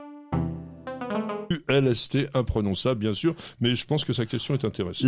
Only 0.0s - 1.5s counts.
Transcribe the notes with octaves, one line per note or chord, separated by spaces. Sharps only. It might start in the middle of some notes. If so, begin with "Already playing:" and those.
Already playing: D4
E2 C3 E3
C4
B3
G#3
A3
G#3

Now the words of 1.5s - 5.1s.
imprononçable bien sûr, mais je pense que sa question est intéressante.